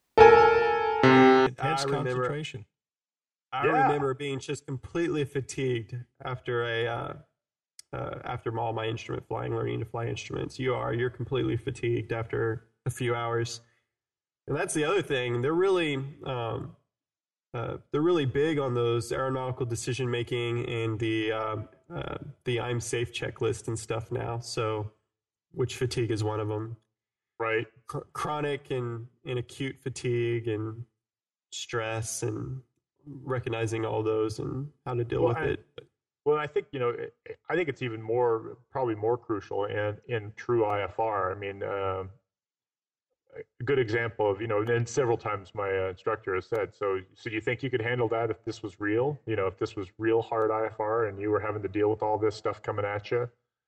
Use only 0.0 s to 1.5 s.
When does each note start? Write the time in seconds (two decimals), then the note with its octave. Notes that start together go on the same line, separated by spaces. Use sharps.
0.18 A4 A#4 G#5
1.03 C3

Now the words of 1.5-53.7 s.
Intense I concentration. I yeah. remember being just completely fatigued after a, uh, uh, after all my instrument flying, learning to fly instruments. You are, you're completely fatigued after a few hours. And that's the other thing. They're really um, uh, they're really big on those aeronautical decision making and the uh, uh, the IMSAFE checklist and stuff now. So, which fatigue is one of them, right? Chronic and, and acute fatigue and stress and recognizing all those and how to deal well, with I, it. Well, I think you know, I think it's even more, probably more crucial in in true IFR. I mean, uh, a good example of you know, and several times my uh, instructor has said, so so you think you could handle that if this was real? You know, if this was real hard IFR and you were having to deal with all this stuff coming at you,